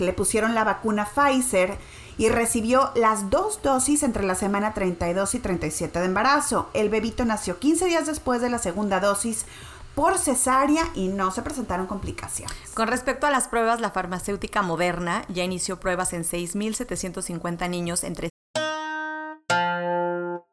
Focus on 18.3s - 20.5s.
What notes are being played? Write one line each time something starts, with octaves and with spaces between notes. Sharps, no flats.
D#4
F3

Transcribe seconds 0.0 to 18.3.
Le pusieron la vacuna Pfizer y recibió las dos dosis entre la semana 32 y 37 de embarazo. El bebito nació 15 días después de la segunda dosis por cesárea y no se presentaron complicaciones. Con respecto a las pruebas, la farmacéutica Moderna ya inició pruebas en 6.750 niños entre